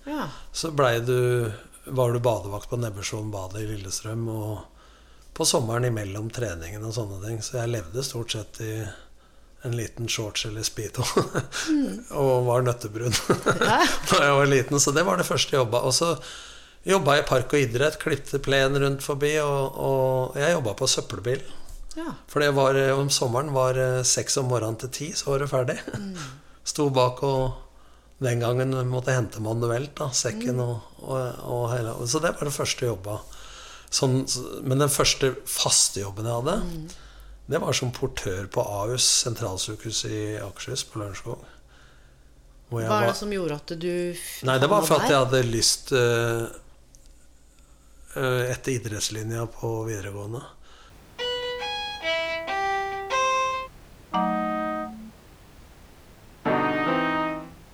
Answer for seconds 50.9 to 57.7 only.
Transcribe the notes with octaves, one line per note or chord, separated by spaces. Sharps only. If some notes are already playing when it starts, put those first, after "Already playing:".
B4
G#5
E4
G4
C5
F#3 A3 D#4 F#5 A#5
G2 B2 D3 D#4
E3 C4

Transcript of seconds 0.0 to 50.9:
Ja. Så du, var du badevakt på Nebbersvoen badet i Lillestrøm, og på sommeren imellom treningen og sånne ting. Så jeg levde stort sett i en liten shorts eller speedo. Mm. og var nøttebrun da jeg var liten. Så det var det første jeg jobba. Og så jobba jeg i park og idrett, klipte plen rundt forbi, og, og jeg jobba på søppelbil. Ja. For det var eh, om sommeren var eh, seks om morgenen til ti, så var det ferdig. Mm. Sto bak og den gangen måtte hente manuelt, da, sekken mm. og, og, og, hele Så det var det første jobba. Sånn, men den første faste jobben jeg hadde, mm. det var som portør på Ahus sentralsykehus i Akershus, på Lørenskog. Hva er det som gjorde at du Nei, det var for at jeg hadde lyst uh, etter idrettslinja på videregående